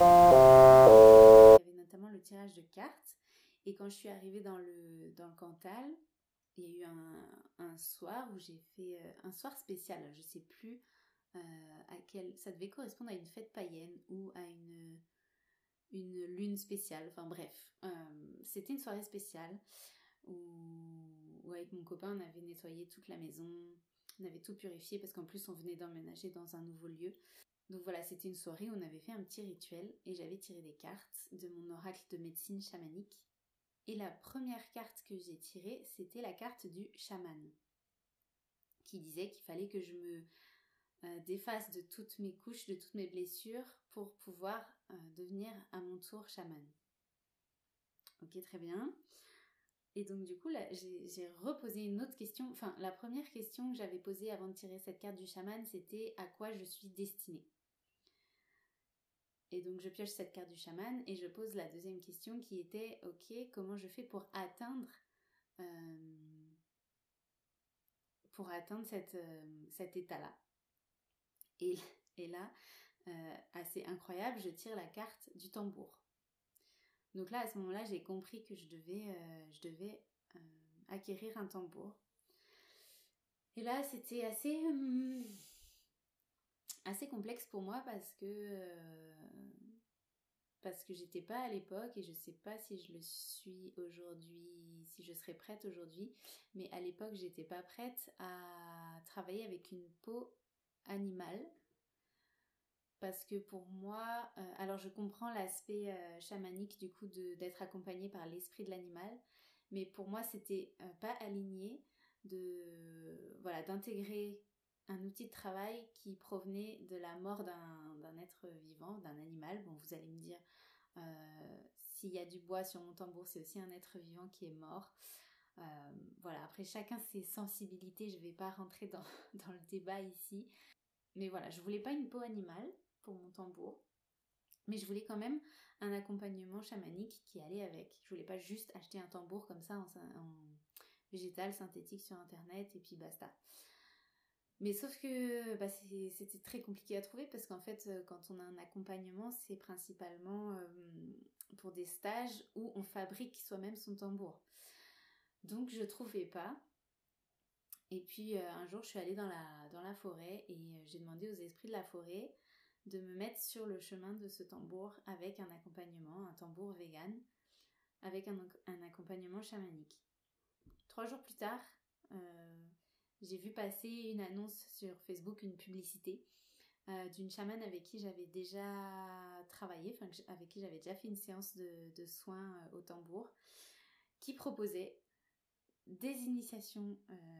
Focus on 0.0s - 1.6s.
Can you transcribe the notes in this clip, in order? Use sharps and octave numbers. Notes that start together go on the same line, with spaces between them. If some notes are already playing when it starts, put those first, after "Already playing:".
Already playing: F3
C3
A2